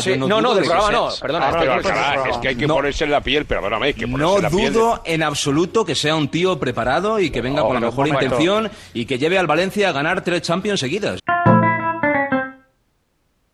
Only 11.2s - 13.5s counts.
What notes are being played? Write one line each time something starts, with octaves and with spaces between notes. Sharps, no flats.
F4
A#2 F3 A3 E4
E4
E4
D4
C#4
C4